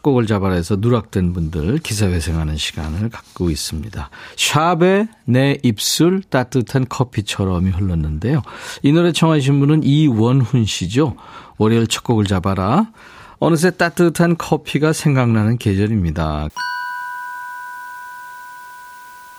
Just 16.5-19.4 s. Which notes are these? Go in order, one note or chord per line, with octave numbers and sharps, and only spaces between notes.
B5 F#6 G6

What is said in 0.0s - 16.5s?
곡을 잡아라 해서 누락된 분들 기사회생하는 시간을 갖고 있습니다. 샵의 내 입술 따뜻한 커피처럼이 흘렀는데요. 이 노래 청하신 분은 이원훈 씨죠. 월요일 첫 곡을 잡아라. 어느새 따뜻한 커피가 생각나는 계절입니다.